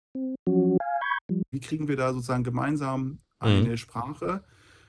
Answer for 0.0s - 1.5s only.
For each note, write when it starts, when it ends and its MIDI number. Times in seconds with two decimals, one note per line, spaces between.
0.15 0.35 60
0.47 0.77 53
0.47 0.77 54
0.47 0.77 61
0.47 0.77 66
0.80 1.01 77
0.80 1.01 80
1.01 1.18 83
1.01 1.18 85
1.01 1.18 91
1.01 1.18 92
1.29 1.42 53
1.29 1.42 55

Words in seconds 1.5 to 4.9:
Wie kriegen wir da sozusagen gemeinsam eine mhm. Sprache